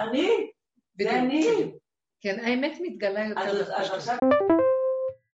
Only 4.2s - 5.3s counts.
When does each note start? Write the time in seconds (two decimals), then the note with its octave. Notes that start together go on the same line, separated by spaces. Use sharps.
4.22 C4
4.31 D5
4.40 G4
4.50 E4
4.59 C5